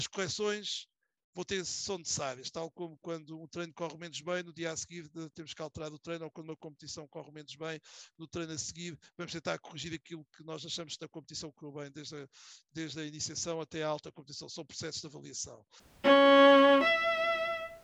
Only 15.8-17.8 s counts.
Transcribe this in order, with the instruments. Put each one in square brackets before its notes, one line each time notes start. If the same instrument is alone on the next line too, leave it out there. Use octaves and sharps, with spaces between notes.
[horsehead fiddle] C#4
E5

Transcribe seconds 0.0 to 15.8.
As correções ter, são necessárias, tal como quando um treino corre menos bem, no dia a seguir temos que alterar o treino, ou quando uma competição corre menos bem, no treino a seguir vamos tentar corrigir aquilo que nós achamos que na competição correu bem, desde a, desde a iniciação até a alta competição, são processos de avaliação.